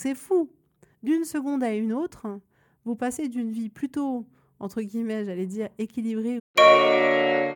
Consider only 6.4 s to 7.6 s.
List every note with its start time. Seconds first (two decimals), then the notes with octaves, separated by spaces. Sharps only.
6.57 D3 F#3 A#3 D#5 C#6 D7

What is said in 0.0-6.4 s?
c'est fou d'une seconde à une autre, vous passez d'une vie plutôt, entre guillemets, j'allais dire, équilibrée,